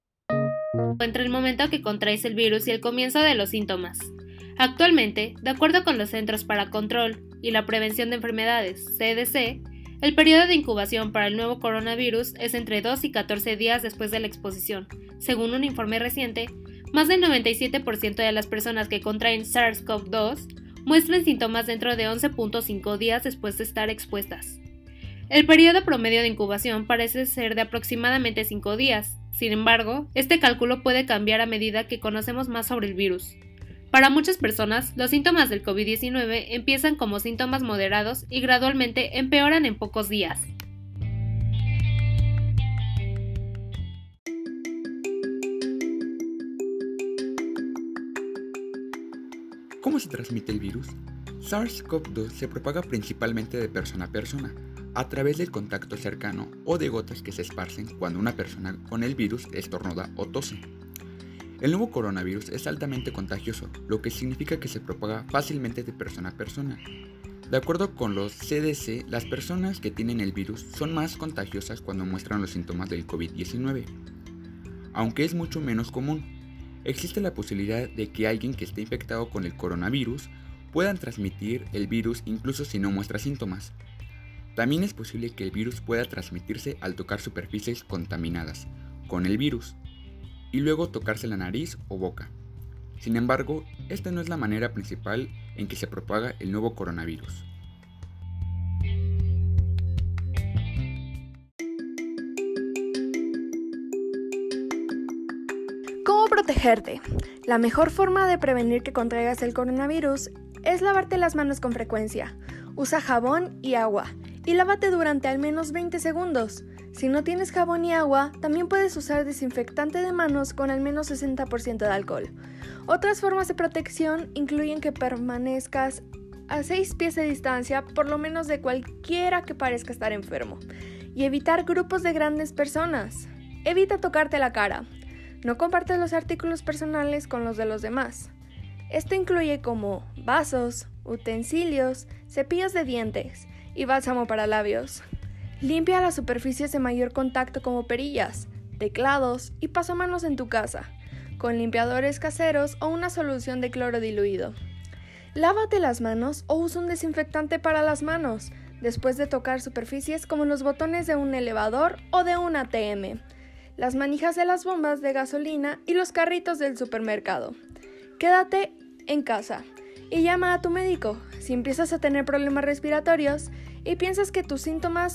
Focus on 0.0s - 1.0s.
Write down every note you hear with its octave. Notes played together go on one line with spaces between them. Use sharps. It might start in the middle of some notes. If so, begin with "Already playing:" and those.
C#3 A#3 D#5
A#2 A#3